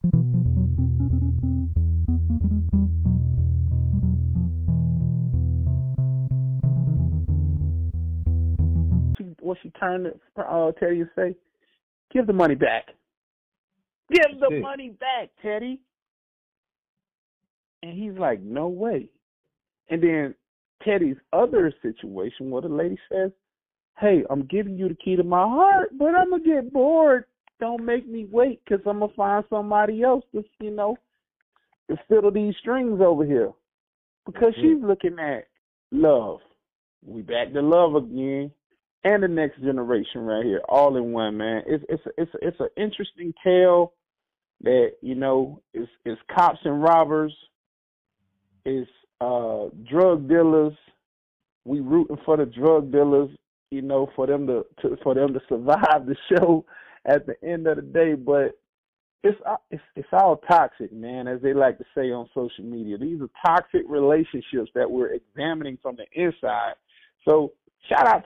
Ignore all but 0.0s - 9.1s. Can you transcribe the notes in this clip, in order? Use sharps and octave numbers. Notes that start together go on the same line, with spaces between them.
F3
B2 E3
F3
E2
F#3
B2 C4
C#4
E2 C4
C#4
E2 C4
E2
E2 B3
A#3
E2 G3
G#3
E2 G3
B2 F#3
E2
B2
G3
E2 F#3
E2 F3
B2 E3
B2
E2
C3
C3
C3
C3 D#3
E3
D#3
E2 E3
D#3
E2 D3
E2
E2
E2
E2 D#3
E3
B2 F3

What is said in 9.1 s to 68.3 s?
she what she turned to uh, Teddy and say, give the money back. Give That's the it. money back, Teddy. And he's like, no way. And then Teddy's other situation where the lady says, hey, I'm giving you the key to my heart, but I'm going to get bored. Don't make me wait because I'm going to find somebody else to, you know, to fiddle these strings over here. Because she's looking at love. We back to love again and the next generation right here, all in one, man. It's it's it's it's an interesting tale that you know is is cops and robbers, is uh drug dealers. We rooting for the drug dealers, you know, for them to, to for them to survive the show at the end of the day. But it's uh, it's it's all toxic, man, as they like to say on social media. These are toxic relationships that we're examining from the inside. So shout out